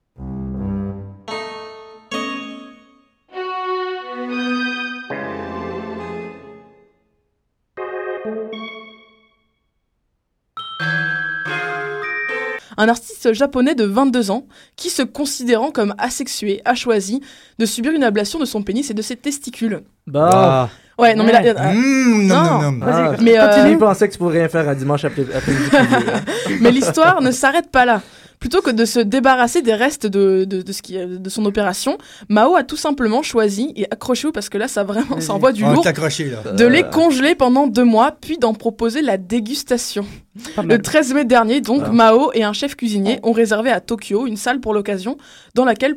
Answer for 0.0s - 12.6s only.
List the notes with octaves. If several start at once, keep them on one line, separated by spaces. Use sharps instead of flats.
C2
G2
A3 D#4
A3 B3 C#4 C#5 D#5
F#4
B3
D#6 G6
F2 C#3 E3 G#3 A3 G4 C5 A5
G#4
F#4 G#4 C5 D#5
A3
C#6
E6 G7
D#3 G6 G#6
D3 F4 G#4
D#6 A#6 D7
B3 C4 A4